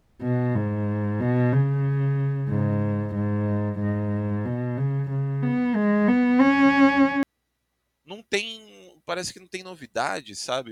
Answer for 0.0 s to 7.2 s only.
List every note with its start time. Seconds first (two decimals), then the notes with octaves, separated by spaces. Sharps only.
0.22 B2
0.56 G#2
1.21 B2
1.53 C#3
2.50 G#2
3.15 G#2
3.80 G#2
4.45 B2
4.78 C#3
5.10 C#3
5.43 B3
5.75 G#3
6.08 B3
6.40 C#4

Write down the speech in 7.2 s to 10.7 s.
não tem. Parece que não tem novidade, sabe?